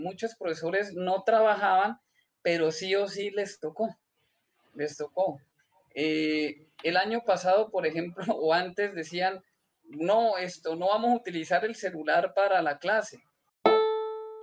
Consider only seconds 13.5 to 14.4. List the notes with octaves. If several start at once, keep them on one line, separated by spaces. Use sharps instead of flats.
A4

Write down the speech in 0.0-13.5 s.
muchos profesores no trabajaban, pero sí o sí les tocó, les tocó. Eh, el año pasado, por ejemplo, o antes decían, no, esto, no vamos a utilizar el celular para la clase,